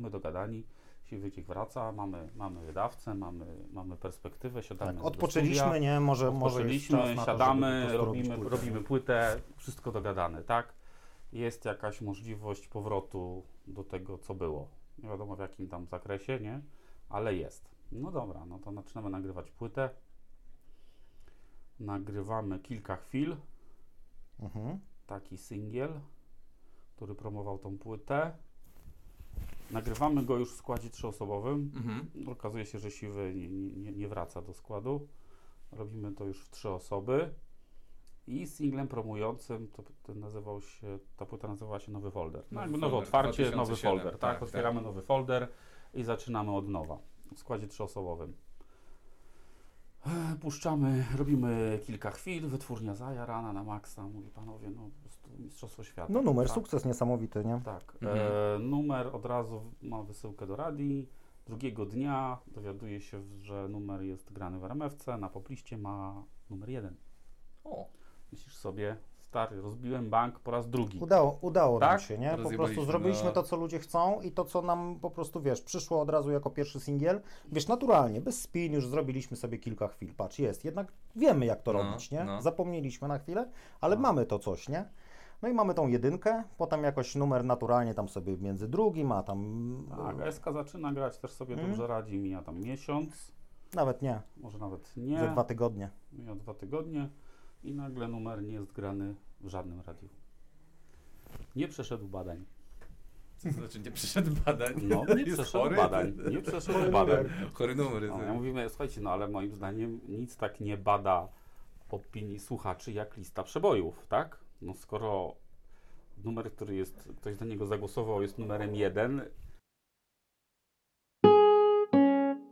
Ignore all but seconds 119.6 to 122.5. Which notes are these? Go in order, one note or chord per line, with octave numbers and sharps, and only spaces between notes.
G#4
C#4